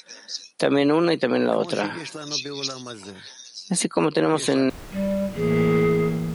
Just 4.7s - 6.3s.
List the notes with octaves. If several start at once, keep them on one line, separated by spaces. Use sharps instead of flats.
G3
A2 E3 A#3 G#4